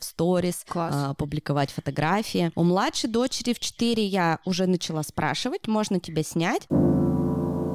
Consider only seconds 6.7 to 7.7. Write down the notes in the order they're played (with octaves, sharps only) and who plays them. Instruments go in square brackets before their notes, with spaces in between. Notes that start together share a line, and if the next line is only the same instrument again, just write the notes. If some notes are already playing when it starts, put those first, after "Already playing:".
Already playing: [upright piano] G1 F2 D3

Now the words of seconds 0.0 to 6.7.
сторис, а, публиковать фотографии. У младшей дочери в 4 я уже начала спрашивать, можно тебя снять?